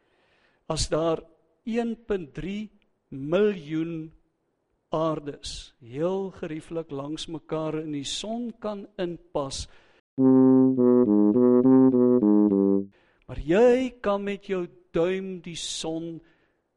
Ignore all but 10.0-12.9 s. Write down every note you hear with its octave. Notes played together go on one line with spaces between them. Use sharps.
C3
B2
G#2
B2
C3
B2
G#2
G2